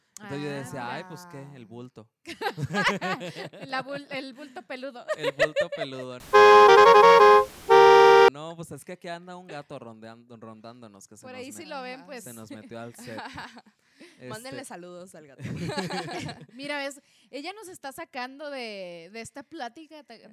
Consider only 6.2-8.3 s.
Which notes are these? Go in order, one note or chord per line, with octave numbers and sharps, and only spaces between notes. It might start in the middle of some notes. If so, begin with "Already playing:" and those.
G#4 C5
G4 A#4
G#4 C5
A#4 C#5
G#4 C5
A#4 C#5
G#4 C5
G4 A#4